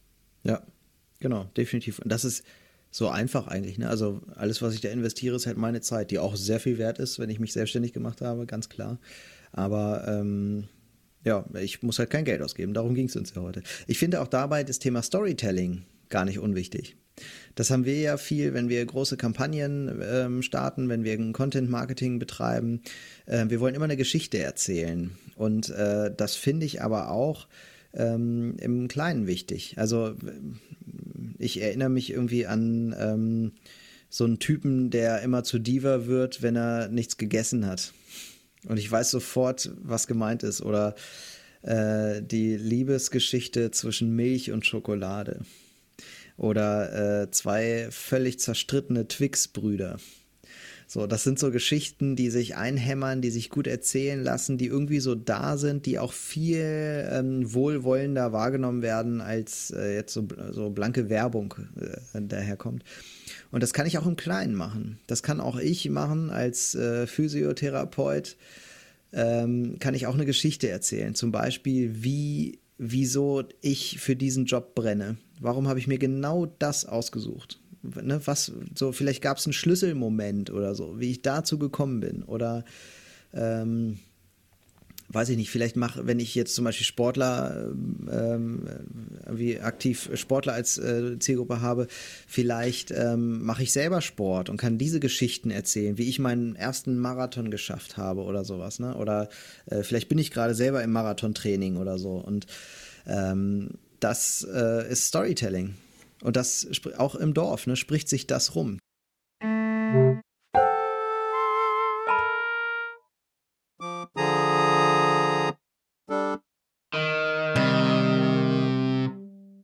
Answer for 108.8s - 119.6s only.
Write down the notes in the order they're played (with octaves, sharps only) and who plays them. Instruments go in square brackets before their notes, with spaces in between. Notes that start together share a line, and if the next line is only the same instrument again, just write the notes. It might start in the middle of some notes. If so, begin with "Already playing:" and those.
[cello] A3
[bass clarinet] C3
[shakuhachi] A4 [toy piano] C5 F#5 [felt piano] G5
[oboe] C6
[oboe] A#4 [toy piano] D#5 A5 B5
[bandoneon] F3 D6
D3 F3 G#4 A#5 D#6
G3 D4 A4
[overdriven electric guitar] D#3
[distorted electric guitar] C3 [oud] G3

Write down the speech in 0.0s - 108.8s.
Ja, genau, definitiv. Und das ist so einfach eigentlich. Ne? Also alles, was ich da investiere, ist halt meine Zeit, die auch sehr viel wert ist, wenn ich mich selbstständig gemacht habe, ganz klar. Aber ähm, ja, ich muss halt kein Geld ausgeben. Darum ging es uns ja heute. Ich finde auch dabei das Thema Storytelling gar nicht unwichtig. Das haben wir ja viel, wenn wir große Kampagnen ähm, starten, wenn wir ein Content-Marketing betreiben. Äh, wir wollen immer eine Geschichte erzählen. Und äh, das finde ich aber auch ähm, im Kleinen wichtig. Also ich erinnere mich irgendwie an ähm, so einen Typen, der immer zu Diva wird, wenn er nichts gegessen hat. Und ich weiß sofort, was gemeint ist. Oder äh, die Liebesgeschichte zwischen Milch und Schokolade. Oder äh, zwei völlig zerstrittene Twix-Brüder. So, das sind so Geschichten, die sich einhämmern, die sich gut erzählen lassen, die irgendwie so da sind, die auch viel ähm, wohlwollender wahrgenommen werden, als äh, jetzt so, so blanke Werbung äh, daherkommt. Und das kann ich auch im Kleinen machen. Das kann auch ich machen als äh, Physiotherapeut. Ähm, kann ich auch eine Geschichte erzählen. Zum Beispiel, wie, wieso ich für diesen Job brenne. Warum habe ich mir genau das ausgesucht? ne, was, so, vielleicht gab es einen Schlüsselmoment oder so, wie ich dazu gekommen bin. Oder ähm, weiß ich nicht, vielleicht mache, wenn ich jetzt zum Beispiel Sportler, ähm, wie aktiv Sportler als äh, Zielgruppe habe, vielleicht ähm, mache ich selber Sport und kann diese Geschichten erzählen, wie ich meinen ersten Marathon geschafft habe oder sowas, ne? Oder äh, vielleicht bin ich gerade selber im Marathontraining oder so. Und ähm, das äh, ist Storytelling. Und das auch im Dorf, ne, spricht sich das rum.